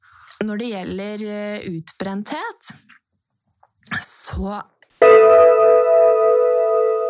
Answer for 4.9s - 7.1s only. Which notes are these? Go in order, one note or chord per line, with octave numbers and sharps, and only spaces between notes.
A4 B4 E5 D#6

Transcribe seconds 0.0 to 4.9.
når det gjelder eh, utbrenthet, så